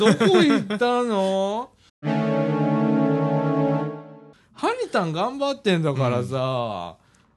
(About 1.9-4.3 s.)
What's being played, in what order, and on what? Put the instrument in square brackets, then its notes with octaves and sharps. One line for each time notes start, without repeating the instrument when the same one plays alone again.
[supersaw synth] D3 D#3 A3 C#4